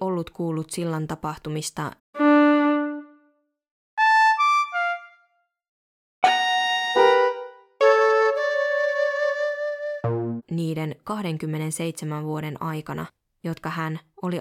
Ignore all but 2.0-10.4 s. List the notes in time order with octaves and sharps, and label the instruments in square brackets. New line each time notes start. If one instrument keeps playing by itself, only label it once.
[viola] D4
[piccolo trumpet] A5
D6
F5
[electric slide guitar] F#5 [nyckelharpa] A#5
[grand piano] G4 A#4 [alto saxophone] B4
[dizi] A4 [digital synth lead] C#5
[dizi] D5
[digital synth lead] A#2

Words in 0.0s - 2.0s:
ollut kuullut sillan tapahtumista